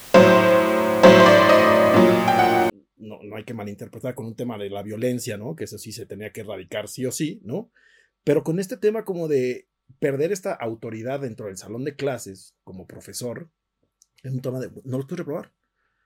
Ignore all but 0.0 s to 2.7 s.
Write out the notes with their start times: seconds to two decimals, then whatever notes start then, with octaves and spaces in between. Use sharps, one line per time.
0.14 A2 F#3 C5
1.03 A2 F#3 C5
1.20 C5
1.26 D5
1.49 D#5
1.94 A#2 F#3
2.28 G5
2.39 F#5